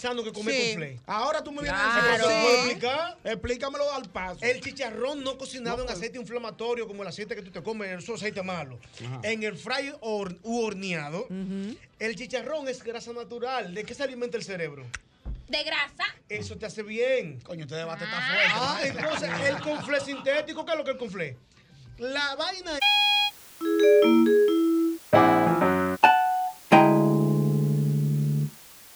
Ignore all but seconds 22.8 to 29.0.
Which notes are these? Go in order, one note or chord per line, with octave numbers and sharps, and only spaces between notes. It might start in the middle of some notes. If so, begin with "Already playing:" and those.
G#5
E4 G#4
G#4 D5
A#3 E4
G#4
E4
A#1 C4 E4 F#5 G#5 D6
E3 F3
F#2 F#3
F#5 A5
D2 G#3 E4 D#5 G5 A#5